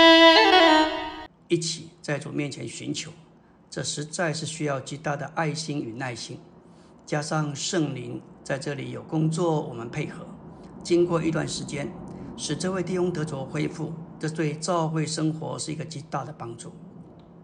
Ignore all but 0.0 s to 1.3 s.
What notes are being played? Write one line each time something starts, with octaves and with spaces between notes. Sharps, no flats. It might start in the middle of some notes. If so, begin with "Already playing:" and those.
Already playing: E4
A4
G4
F#4
E4
D#4